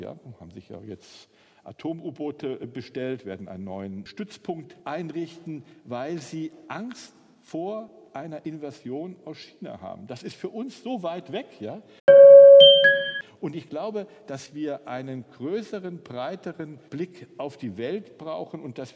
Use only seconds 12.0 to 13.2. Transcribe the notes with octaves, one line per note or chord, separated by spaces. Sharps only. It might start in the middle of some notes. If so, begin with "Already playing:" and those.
C#5
G7
G#6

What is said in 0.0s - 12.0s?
Ja, haben sich ja jetzt Atom-U-Boote bestellt, werden einen neuen Stützpunkt einrichten, weil sie Angst vor einer Invasion aus China haben. Das ist für uns so weit weg, ja.